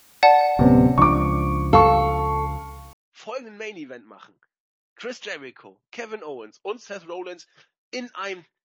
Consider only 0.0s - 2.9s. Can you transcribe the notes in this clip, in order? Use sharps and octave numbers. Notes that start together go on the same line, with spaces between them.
D5 F#5 A5
D1 C3 B3 C#4
C#2 F3 D4 C#6 D6
A4 F5 C#6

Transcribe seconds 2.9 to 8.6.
folgenden Main Event machen. Chris Jericho, Kevin Owens und Seth Rollins in einem